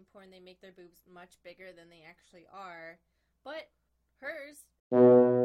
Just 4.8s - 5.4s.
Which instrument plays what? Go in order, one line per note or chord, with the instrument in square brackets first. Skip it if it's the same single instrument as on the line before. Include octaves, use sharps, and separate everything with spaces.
[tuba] B2